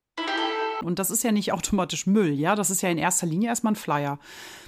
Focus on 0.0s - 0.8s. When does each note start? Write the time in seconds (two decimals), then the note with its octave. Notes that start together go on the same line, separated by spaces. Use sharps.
0.18 E4
0.28 G4
0.37 A4